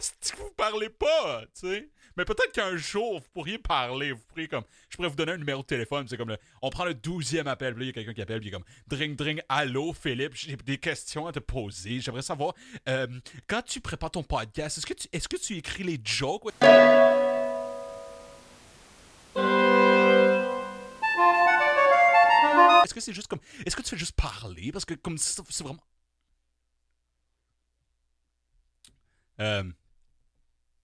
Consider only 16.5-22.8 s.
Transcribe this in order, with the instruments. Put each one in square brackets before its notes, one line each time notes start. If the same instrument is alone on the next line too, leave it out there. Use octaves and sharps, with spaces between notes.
[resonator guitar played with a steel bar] B3 C#5 E5
[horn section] G3 B3 B4 C5
[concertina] A5
F4
A5
F#5
D5
C#5
F5
A5
A#5
D4
F4
D#6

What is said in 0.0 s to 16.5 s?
vous parlez pas, tu sais? Mais peut-être qu'un jour vous pourriez parler, vous pourriez comme, je pourrais vous donner un numéro de téléphone, c'est comme, le- on prend le douzième appel, puis là il y a quelqu'un qui appelle, puis il est comme, dring dring, allô Philippe, j'ai des questions à te poser, j'aimerais savoir, euh, quand tu prépares ton podcast, est-ce que tu, est-ce que tu écris les jokes, ou